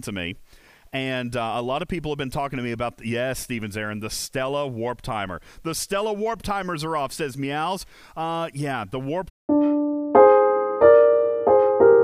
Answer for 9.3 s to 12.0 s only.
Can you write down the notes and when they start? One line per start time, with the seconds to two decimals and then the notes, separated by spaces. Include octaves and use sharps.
9.49 D4
10.15 G#4 C5
10.81 A#4 D5
11.47 G#4 C5
11.80 G4 A#4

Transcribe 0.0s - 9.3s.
to me and uh, a lot of people have been talking to me about, the, yes, Stevens Aaron, the Stella warp timer. The Stella warp timers are off, says Meows. Uh, yeah, the warp